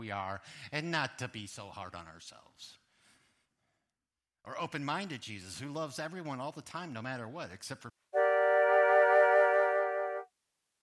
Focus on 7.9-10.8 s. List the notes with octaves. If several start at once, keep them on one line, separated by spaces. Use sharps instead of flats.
G4 A#4 D5 F#5